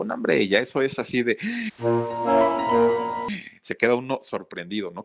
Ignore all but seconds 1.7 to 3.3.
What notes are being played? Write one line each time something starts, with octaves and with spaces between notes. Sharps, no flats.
A#2 A#5
A#5
A#3 C#4 E4
B5
A#5
A#2 B5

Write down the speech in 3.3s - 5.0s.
se queda uno sorprendido, ¿no?